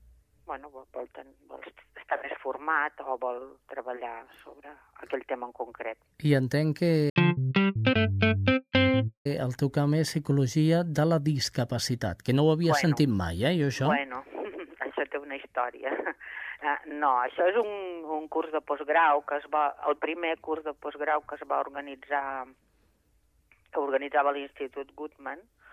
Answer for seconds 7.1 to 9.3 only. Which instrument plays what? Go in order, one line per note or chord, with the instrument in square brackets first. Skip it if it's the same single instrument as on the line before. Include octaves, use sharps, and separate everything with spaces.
[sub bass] D3 [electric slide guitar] F3
[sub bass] C3
[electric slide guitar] G3
[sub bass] A2
[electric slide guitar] C4
[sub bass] G2 [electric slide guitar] A3
[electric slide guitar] A3
C4
[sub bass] G2 [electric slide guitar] C4
[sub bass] A2